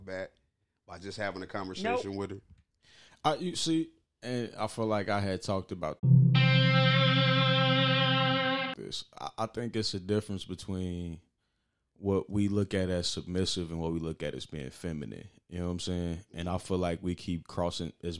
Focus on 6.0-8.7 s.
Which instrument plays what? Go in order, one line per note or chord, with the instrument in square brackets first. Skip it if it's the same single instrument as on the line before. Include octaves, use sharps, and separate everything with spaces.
[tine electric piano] C3 E3 F3
[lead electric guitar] C4